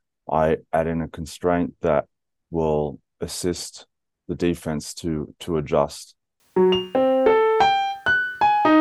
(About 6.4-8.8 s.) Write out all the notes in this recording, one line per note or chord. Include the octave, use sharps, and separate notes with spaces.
F#3
F7
C4
A4
G5
F#6
G#5
D#4